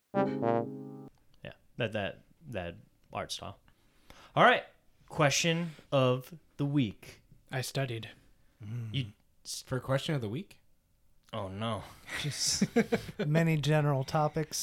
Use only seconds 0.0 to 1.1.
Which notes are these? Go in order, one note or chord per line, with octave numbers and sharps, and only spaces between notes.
C#3 G3 G#3 C4 D#4 G4
A#2